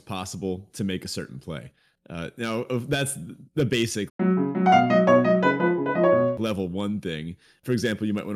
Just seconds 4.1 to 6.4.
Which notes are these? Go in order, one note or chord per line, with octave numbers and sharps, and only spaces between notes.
F#3
C#3
F#3
F#5
B2 F5
F#3 D#5
B2 C#5
F#3 D#5
C#3 B4
F3 B4
C#3
B4
F3 D#5
C#5
B2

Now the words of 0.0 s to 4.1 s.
possible to make a certain play. Uh, now, that's the basic